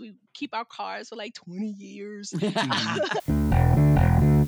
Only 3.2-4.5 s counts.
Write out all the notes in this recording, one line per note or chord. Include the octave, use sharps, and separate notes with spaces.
D2 D3
E1
D2 D3
E1
D2 D3